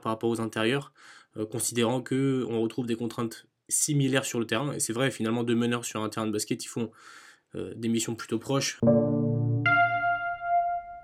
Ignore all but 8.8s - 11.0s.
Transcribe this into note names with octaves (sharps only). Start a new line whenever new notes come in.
A#2 D3
F5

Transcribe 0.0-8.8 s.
par rapport aux intérieurs. Euh, considérant que on retrouve des contraintes similaires sur le terrain. Et c'est vrai, finalement, deux meneurs sur un terrain de basket, ils font euh, des missions plutôt proches.